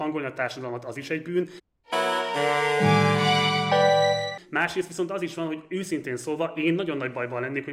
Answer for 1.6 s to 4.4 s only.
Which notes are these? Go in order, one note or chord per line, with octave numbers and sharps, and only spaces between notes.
F#3 B3 E4 A#4
D3
A2 D#3 G3 G#5 D6
F#5 B5 D6
B4 D5 G5 B6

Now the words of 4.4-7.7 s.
Másrészt viszont az is van, hogy őszintén őszintén szólva, én nagyon nagy bajban lennék, hogy